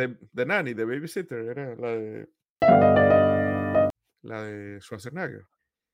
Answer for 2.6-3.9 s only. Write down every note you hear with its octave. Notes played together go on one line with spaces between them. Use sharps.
E5
G2 D3 G3 B3 F5
D#5
D5
D#5
D#5